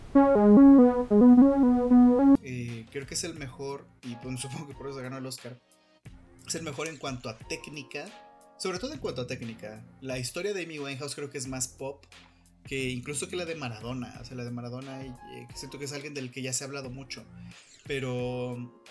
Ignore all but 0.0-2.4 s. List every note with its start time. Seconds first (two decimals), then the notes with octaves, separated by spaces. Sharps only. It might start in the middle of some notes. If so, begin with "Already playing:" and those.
0.15 C#4
0.35 G#3
0.57 C#4
0.78 B3
1.10 G#3
1.21 B3
1.37 B3
1.42 C#4
1.63 B3
1.90 B3
2.19 C#4